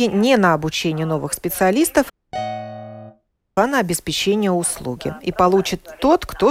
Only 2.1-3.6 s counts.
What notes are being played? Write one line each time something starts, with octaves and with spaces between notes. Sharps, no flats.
A2 D#5 F#5